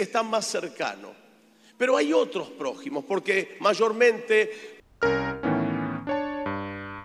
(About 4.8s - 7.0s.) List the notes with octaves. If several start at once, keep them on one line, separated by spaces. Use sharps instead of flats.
C2 C#4 A#4 F6
A2 D#3 E3 B3 C#4
D4 C#5 A5
G2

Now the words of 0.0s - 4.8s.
está más cercano. Pero hay otros prójimos, porque mayormente